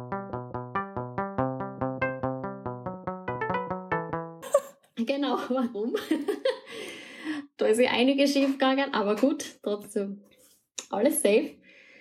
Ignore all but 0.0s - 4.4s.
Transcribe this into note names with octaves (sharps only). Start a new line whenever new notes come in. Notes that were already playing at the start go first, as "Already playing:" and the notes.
Already playing: B2
G3
B2
B2
G3 D5
B2
G3
C3
G3
C3
C3 C5
C3
G3
B2
F#3
F#3
B2 B4
A4
F#3 B4
F#3
E3 A4
E3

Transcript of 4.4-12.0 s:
genau, warum? da ist ja einiges schief gegangen, aber gut, trotzdem alles safe.